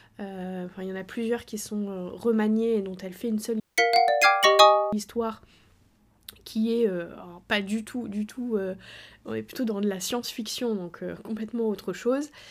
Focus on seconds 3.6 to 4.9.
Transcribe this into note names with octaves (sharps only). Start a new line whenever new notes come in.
A#4 F5 B6 C#7
F5 F#5
D5
G5 D6 F6 G#6 C7 D#7
G4 D#5 C#6 A#6 C#7 F#7
D#5 G#5 C#6 D#6